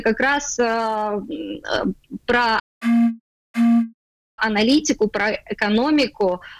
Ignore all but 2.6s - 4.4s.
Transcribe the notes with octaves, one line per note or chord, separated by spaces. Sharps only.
A#3
A#3